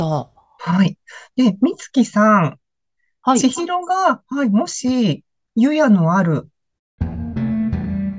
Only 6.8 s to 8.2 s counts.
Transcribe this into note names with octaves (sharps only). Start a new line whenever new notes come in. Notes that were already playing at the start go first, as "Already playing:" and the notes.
E2 A#3
C3 A3
E2 G3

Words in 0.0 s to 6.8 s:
はい。で、みつきさん、はい。千尋が、はい、もし、湯屋のある